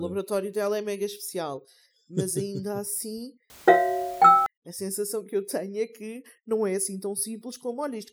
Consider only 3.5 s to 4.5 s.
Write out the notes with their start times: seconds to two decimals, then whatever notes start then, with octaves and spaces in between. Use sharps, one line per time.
3.67 F#4 C#5 E5 F5
4.22 G5 E6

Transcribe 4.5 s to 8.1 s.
a sensação que eu tenho é que não é assim tão simples como, olha, isto